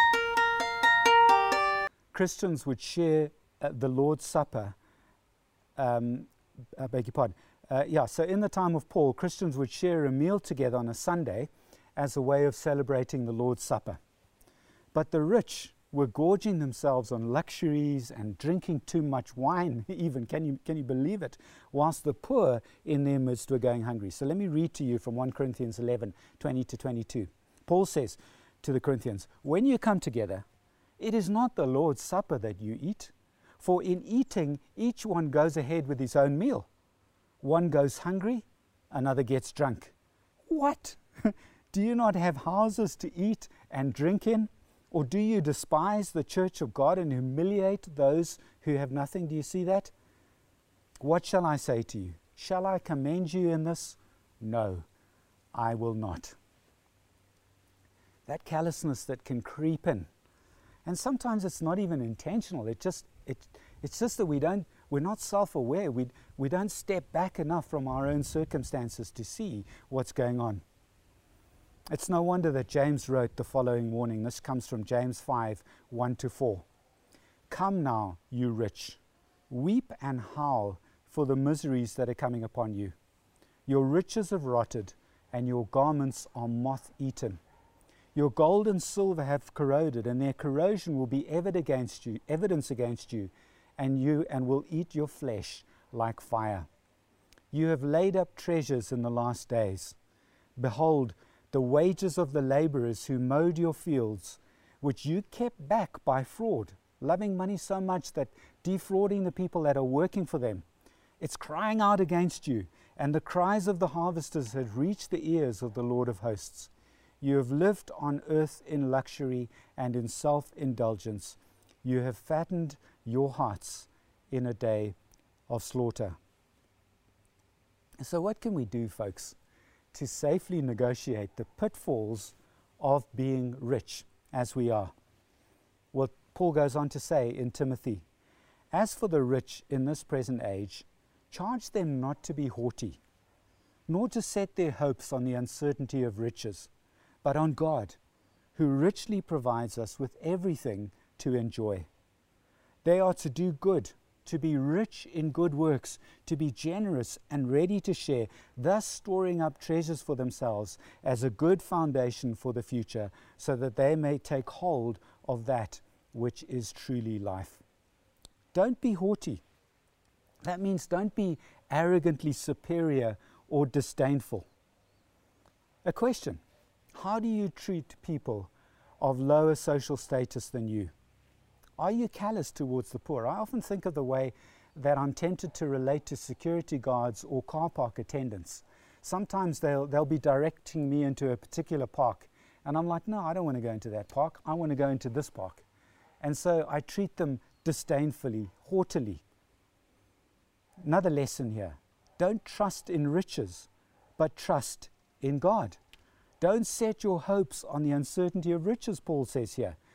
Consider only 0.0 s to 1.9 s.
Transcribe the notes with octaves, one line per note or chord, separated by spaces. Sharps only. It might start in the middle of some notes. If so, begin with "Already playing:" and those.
Already playing: A#5
A#4
A#4
F5
A#5
A#4
G4
D5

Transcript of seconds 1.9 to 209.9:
Christians would share uh, the Lord's Supper. Um, I beg your pardon. Uh, yeah, so in the time of Paul, Christians would share a meal together on a Sunday as a way of celebrating the Lord's Supper. But the rich were gorging themselves on luxuries and drinking too much wine, even. Can you, can you believe it? Whilst the poor in their midst were going hungry. So let me read to you from 1 Corinthians 11 20 to 22. Paul says to the Corinthians, When you come together, it is not the Lord's supper that you eat, for in eating, each one goes ahead with his own meal. One goes hungry, another gets drunk. What? Do you not have houses to eat and drink in? Or do you despise the church of God and humiliate those who have nothing? Do you see that? What shall I say to you? Shall I commend you in this? No, I will not. That callousness that can creep in. And sometimes it's not even intentional. It just, it, it's just that we don't, we're not self aware. We, we don't step back enough from our own circumstances to see what's going on. It's no wonder that James wrote the following warning. This comes from James 5 1 to 4. Come now, you rich, weep and howl for the miseries that are coming upon you. Your riches have rotted, and your garments are moth eaten. Your gold and silver have corroded, and their corrosion will be against you, evidence against you, and you and will eat your flesh like fire. You have laid up treasures in the last days. Behold, the wages of the laborers who mowed your fields, which you kept back by fraud, loving money so much that defrauding the people that are working for them. It's crying out against you, and the cries of the harvesters had reached the ears of the Lord of hosts. You have lived on earth in luxury and in self indulgence. You have fattened your hearts in a day of slaughter. So, what can we do, folks? To safely negotiate the pitfalls of being rich as we are. Well, Paul goes on to say in Timothy, As for the rich in this present age, charge them not to be haughty, nor to set their hopes on the uncertainty of riches, but on God, who richly provides us with everything to enjoy. They are to do good to be rich in good works, to be generous and ready to share, thus storing up treasures for themselves as a good foundation for the future, so that they may take hold of that which is truly life. Don't be haughty. That means don't be arrogantly superior or disdainful. A question How do you treat people of lower social status than you? Are you callous towards the poor? I often think of the way that I'm tempted to relate to security guards or car park attendants. Sometimes they'll, they'll be directing me into a particular park, and I'm like, no, I don't want to go into that park. I want to go into this park. And so I treat them disdainfully, haughtily. Another lesson here don't trust in riches, but trust in God. Don't set your hopes on the uncertainty of riches, Paul says here,